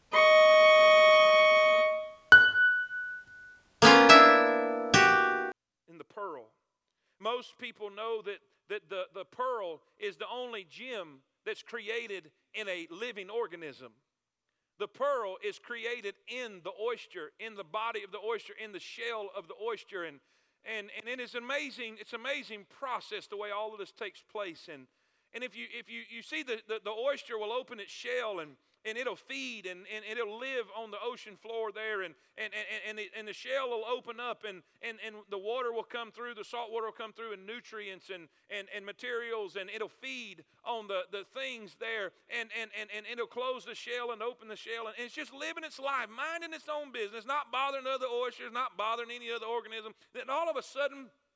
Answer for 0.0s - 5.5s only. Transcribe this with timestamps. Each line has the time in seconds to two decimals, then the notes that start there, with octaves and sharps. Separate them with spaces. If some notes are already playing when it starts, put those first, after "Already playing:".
0.13 D#5 C#6
2.32 F#6
3.82 A#3 B3 C#4 F4
4.09 D4 E4 E5
4.94 F#4 G4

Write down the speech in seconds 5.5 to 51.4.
and the pearl. Most people know that, that the, the pearl is the only gem that's created in a living organism. The pearl is created in the oyster, in the body of the oyster, in the shell of the oyster. And and, and it is amazing, it's amazing process the way all of this takes place. And, And if you if you, you see the, the, the oyster will open its shell and and it'll feed and, and it'll live on the ocean floor there and and, and, and, the, and the shell will open up and, and, and the water will come through the salt water will come through and nutrients and, and, and materials and it'll feed on the, the things there and, and, and, and it'll close the shell and open the shell and it's just living its life minding its own business not bothering other oysters not bothering any other organism. Then all of a sudden